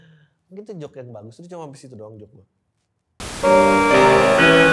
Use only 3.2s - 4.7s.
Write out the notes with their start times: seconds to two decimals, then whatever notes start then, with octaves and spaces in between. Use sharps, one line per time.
3.43 G2 A#3 C#5
3.91 G#1 C3 D5
4.38 E3 C#4 F#6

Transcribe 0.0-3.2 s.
Mungkin itu joke yang bagus. Itu cuma habis itu doang joke gue